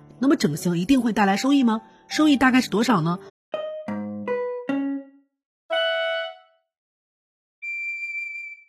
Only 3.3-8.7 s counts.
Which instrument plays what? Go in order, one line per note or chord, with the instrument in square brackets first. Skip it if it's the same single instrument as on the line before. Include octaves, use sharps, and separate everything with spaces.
[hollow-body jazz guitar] D#5
G#2
B4
C#4
[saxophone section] E5 F#5
[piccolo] D7